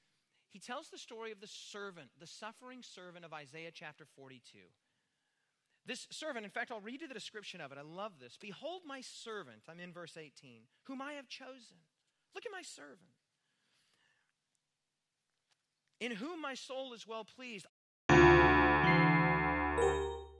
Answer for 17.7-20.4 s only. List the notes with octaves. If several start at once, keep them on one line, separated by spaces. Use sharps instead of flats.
D2 C3 D#3 F4
E3 C7
G4 A#4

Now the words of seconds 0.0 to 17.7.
he tells the story of the servant, the suffering servant of Isaiah chapter 42. This servant, in fact, I'll read you the description of it. I love this. Behold, my servant, I'm in verse 18, whom I have chosen. Look at my servant in whom my soul is well pleased.